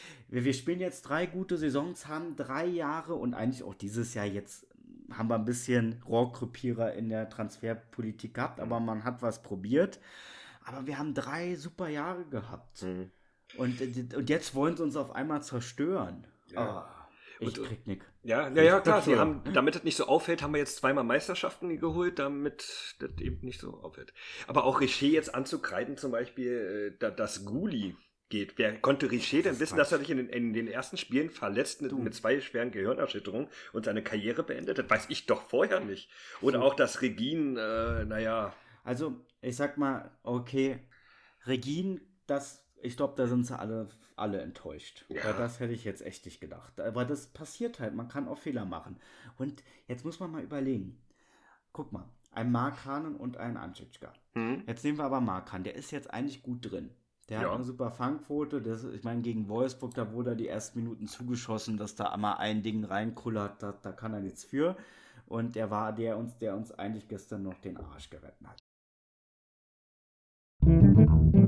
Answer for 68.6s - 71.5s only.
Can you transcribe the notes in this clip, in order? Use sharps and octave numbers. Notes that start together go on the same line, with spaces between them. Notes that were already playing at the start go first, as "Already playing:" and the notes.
C#2 E3
A1 B2 G3 D4
G#2 D3 D#3 A3
A1 D#2
A2 F3 G3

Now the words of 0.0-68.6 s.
Wir, wir spielen jetzt drei gute Saisons, haben drei Jahre und eigentlich auch dieses Jahr jetzt haben wir ein bisschen Rohrkrepierer in der Transferpolitik gehabt, aber man hat was probiert. Aber wir haben drei super Jahre gehabt. Mhm. Und, und jetzt wollen sie uns auf einmal zerstören. Ja. Oh. Ich und, krieg nick. Ja, ja, ja, klar. Sie haben, damit es nicht so auffällt, haben wir jetzt zweimal Meisterschaften geholt, damit das eben nicht so auffällt. Aber auch Richer jetzt anzukreiden, zum Beispiel, äh, dass Guli geht. Wer konnte Richer denn wissen, dass er sich in den, in den ersten Spielen verletzt mit, mit, zwei schweren Gehirnerschütterungen und seine Karriere beendet? Das weiß ich doch vorher nicht. Oder so. auch, dass Regin, äh, naja. Also, ich sag mal, okay, Regin, das ich glaube, da sind sie alle, alle enttäuscht. Ja. Weil das hätte ich jetzt echt nicht gedacht. Aber das passiert halt, man kann auch Fehler machen. Und jetzt muss man mal überlegen. Guck mal, ein Markan und ein Anschitschka. Mhm. Jetzt nehmen wir aber Markan, der ist jetzt eigentlich gut drin. Der ja. hat eine super Fangquote. Das, ich meine, gegen Wolfsburg, da wurde er die ersten Minuten zugeschossen, dass da einmal ein Ding reinkullert, da, da kann er nichts für. Und der war der uns, der uns eigentlich gestern noch den Arsch gerettet hat.